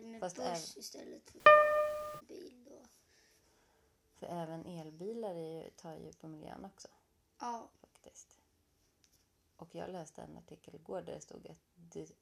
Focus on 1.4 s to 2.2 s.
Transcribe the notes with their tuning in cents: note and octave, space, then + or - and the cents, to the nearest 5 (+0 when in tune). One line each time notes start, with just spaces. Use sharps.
D5 +45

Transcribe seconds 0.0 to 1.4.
med Fast buss även- istället för